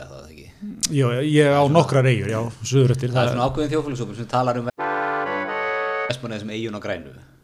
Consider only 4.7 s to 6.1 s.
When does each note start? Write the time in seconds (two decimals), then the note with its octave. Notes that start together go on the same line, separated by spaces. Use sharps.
4.79 D3 D4 F4 G4 A4 B4
5.25 G2 B4 C#5 B5
5.48 A4 C#5 D#5 F#5